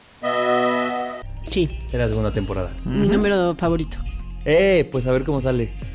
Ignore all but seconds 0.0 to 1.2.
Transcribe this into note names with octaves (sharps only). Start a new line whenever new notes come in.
B2 B3 D#5 E5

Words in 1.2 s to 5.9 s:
Sí. De la segunda temporada. Mi número favorito. Eh, pues a ver cómo sale.